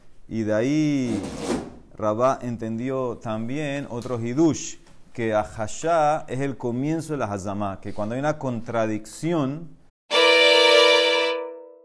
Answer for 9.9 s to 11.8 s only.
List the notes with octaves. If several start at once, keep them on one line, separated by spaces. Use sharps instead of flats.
E4 A#4 B4 D5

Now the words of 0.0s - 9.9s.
Y de ahí Rabá entendió también otro Hidush, que Ahashá es el comienzo de la Hazamá, que cuando hay una contradicción,